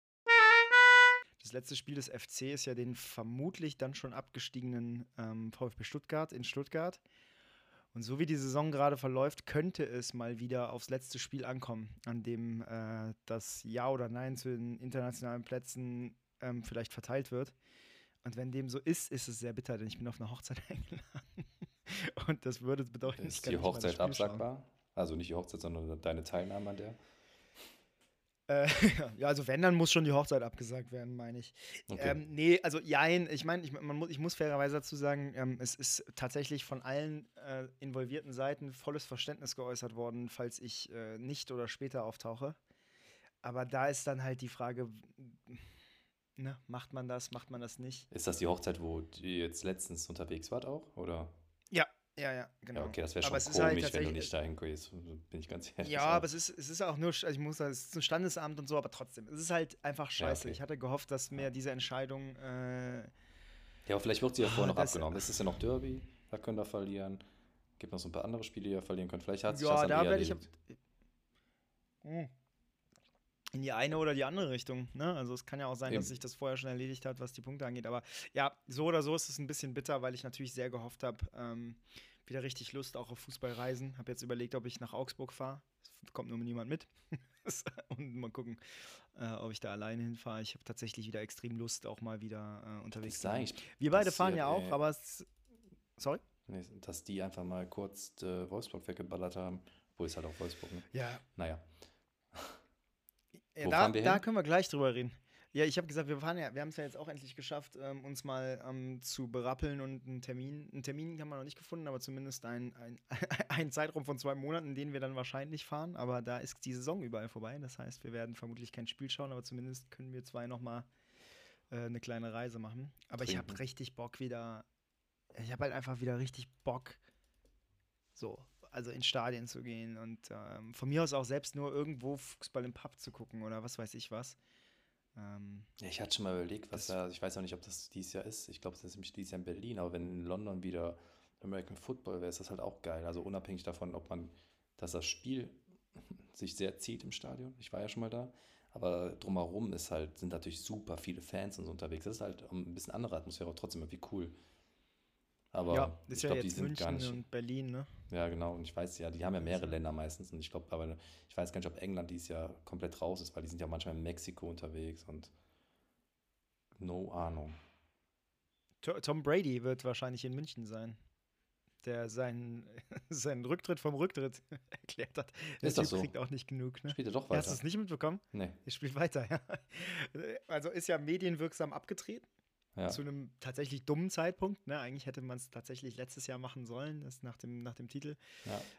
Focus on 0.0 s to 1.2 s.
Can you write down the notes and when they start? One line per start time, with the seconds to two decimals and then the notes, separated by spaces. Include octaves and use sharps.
0.28 A#4
0.39 A4
0.50 A#4
0.72 B4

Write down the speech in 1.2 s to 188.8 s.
das letzte Spiel des FC ist ja den vermutlich dann schon abgestiegenen ähm, VfB Stuttgart in Stuttgart. Und so wie die Saison gerade verläuft, könnte es mal wieder aufs letzte Spiel ankommen, an dem äh, das Ja oder Nein zu den internationalen Plätzen ähm, vielleicht verteilt wird. Und wenn dem so ist, ist es sehr bitter, denn ich bin auf eine Hochzeit eingeladen. Und das würde bedeuten, ist die Hochzeit absagbar? Also nicht die Hochzeit, sondern deine Teilnahme an der? Äh, ja, also wenn, dann muss schon die Hochzeit abgesagt werden, meine ich. Okay. Ähm, nee, also jein, ich meine, ich, muss, ich muss fairerweise dazu sagen, ähm, es ist tatsächlich von allen äh, involvierten Seiten volles Verständnis geäußert worden, falls ich äh, nicht oder später auftauche. Aber da ist dann halt die Frage, ne, macht man das, macht man das nicht? Ist das die Hochzeit, wo ihr jetzt letztens unterwegs wart auch, oder? Ja, ja, ja, genau. Ja, okay, das wäre schon komisch, halt wenn du nicht dahin gehst, bin ich ganz ehrlich. Ja, aber es ist, es ist auch nur, also ich muss sagen, es ist ein Standesamt und so, aber trotzdem, es ist halt einfach scheiße. Ja, okay. Ich hatte gehofft, dass mir diese Entscheidung. Äh, ja, aber vielleicht wird sie ja vorher noch das, abgenommen. Es ist ja noch Derby, da könnt ihr verlieren. Gibt noch so ein paar andere Spiele, die ihr verlieren könnt. Vielleicht hat sich ja, das dann da werde ich. Mh in die eine oder die andere Richtung. Ne? Also es kann ja auch sein, Eben. dass sich das vorher schon erledigt hat, was die Punkte angeht. Aber ja, so oder so ist es ein bisschen bitter, weil ich natürlich sehr gehofft habe, ähm, wieder richtig Lust auch auf Fußballreisen. Habe jetzt überlegt, ob ich nach Augsburg fahre. Es kommt nur niemand mit. Und mal gucken, äh, ob ich da alleine hinfahre. Ich habe tatsächlich wieder extrem Lust, auch mal wieder äh, unterwegs zu sein. Wir beide fahren ja auch, äh, aber es. Sorry? Nee, dass die einfach mal kurz äh, Wolfsburg weggeballert haben. Wo ist halt auch Wolfsburg, ne? Ja. Naja. Ja, da, da können wir gleich drüber reden. Ja, ich habe gesagt, wir fahren ja, wir haben es ja jetzt auch endlich geschafft, ähm, uns mal ähm, zu berappeln und einen Termin. Einen Termin haben wir noch nicht gefunden, aber zumindest ein, ein, Zeitraum von zwei Monaten, den wir dann wahrscheinlich fahren. Aber da ist die Saison überall vorbei. Das heißt, wir werden vermutlich kein Spiel schauen, aber zumindest können wir zwei nochmal äh, eine kleine Reise machen. Aber Trinken. ich habe richtig Bock wieder. Ich habe halt einfach wieder richtig Bock, so also in Stadien zu gehen und ähm, von mir aus auch selbst nur irgendwo Fußball im Pub zu gucken oder was weiß ich was. Ähm, ja, ich hatte schon mal überlegt, was da, ich weiß auch nicht, ob das dieses Jahr ist. Ich glaube, das ist nämlich dieses Jahr in Berlin, aber wenn in London wieder American Football wäre, ist das halt auch geil. Also unabhängig davon, ob man, dass das Spiel sich sehr zieht im Stadion. Ich war ja schon mal da. Aber drumherum ist halt, sind natürlich super viele Fans und so unterwegs. Das ist halt ein bisschen andere Atmosphäre, aber trotzdem irgendwie cool. Aber ja, ist ja glaub, jetzt München nicht, und Berlin, ne? Ja, genau. Und ich weiß ja, die haben ja mehrere Länder meistens. Und ich glaube, aber ich weiß gar nicht, ob England dieses Jahr komplett raus ist, weil die sind ja manchmal in Mexiko unterwegs und no Ahnung. Tom Brady wird wahrscheinlich in München sein, der seinen, seinen Rücktritt vom Rücktritt erklärt hat. Der ist das so? kriegt auch nicht genug. Ne? Spielt er doch weiter. Hast du es nicht mitbekommen? Nee. Er spielt weiter, ja. Also ist ja medienwirksam abgetreten. Ja. Zu einem tatsächlich dummen Zeitpunkt. Ne? Eigentlich hätte man es tatsächlich letztes Jahr machen sollen, das nach dem, nach dem Titel. Ja.